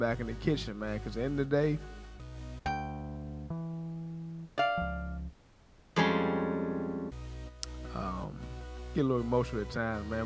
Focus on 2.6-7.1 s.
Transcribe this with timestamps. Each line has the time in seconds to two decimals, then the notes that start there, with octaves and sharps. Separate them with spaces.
2.66 D2 G5
3.50 E3
4.58 D5 F5
4.77 C#2 F3
5.96 F2 G3 G#3 C#4 C#5 C6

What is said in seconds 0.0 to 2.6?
back in the kitchen, man. Cause at the end of the day,